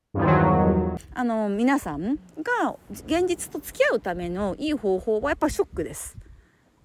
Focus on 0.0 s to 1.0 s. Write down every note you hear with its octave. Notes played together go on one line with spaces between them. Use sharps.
E2 G2 D#3 F3 F#3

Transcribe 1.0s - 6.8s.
あの、皆さんが現実と付き合うためのいい方法はやっぱショックです。